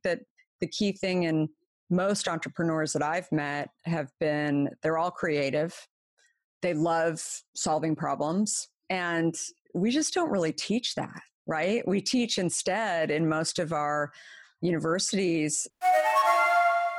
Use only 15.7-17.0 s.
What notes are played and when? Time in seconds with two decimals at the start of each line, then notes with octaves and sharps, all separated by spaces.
15.82 F#5
15.93 D#5
16.04 A5
16.15 C#6
16.25 F5